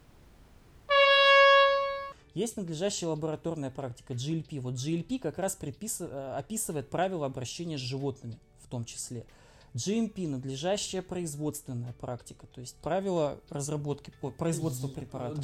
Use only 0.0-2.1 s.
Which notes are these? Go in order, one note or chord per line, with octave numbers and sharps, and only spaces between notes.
C#5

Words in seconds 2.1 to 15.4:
Есть надлежащая лабораторная практика, GLP. Вот GLP как раз припис- э, описывает правила обращения с животными в том числе. GMP– надлежащая производственная практика, то есть правила разработки, по- производства препаратов.